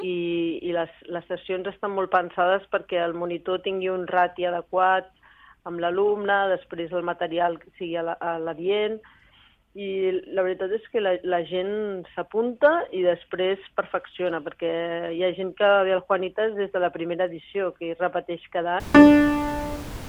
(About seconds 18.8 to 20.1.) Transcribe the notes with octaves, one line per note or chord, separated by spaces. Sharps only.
D4